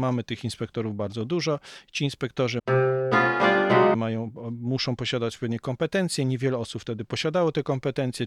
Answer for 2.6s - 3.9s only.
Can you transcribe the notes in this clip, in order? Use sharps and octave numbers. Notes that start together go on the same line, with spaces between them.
C3
B3 C#4 F4
G3 D4 F4 D5
C#3 F#3 G#3